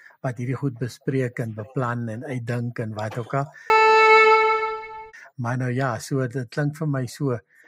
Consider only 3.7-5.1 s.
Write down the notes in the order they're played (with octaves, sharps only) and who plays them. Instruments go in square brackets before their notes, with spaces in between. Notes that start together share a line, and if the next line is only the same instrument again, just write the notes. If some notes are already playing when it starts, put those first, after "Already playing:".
Already playing: [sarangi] A4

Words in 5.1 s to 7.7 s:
Maar nou ja, so dit klink vir my so